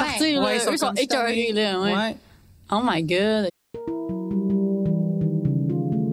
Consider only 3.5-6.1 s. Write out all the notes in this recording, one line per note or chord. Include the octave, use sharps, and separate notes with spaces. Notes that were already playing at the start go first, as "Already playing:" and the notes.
A#4
E4
F#3
G3
G3
E3
D#3
C#3
F4
A3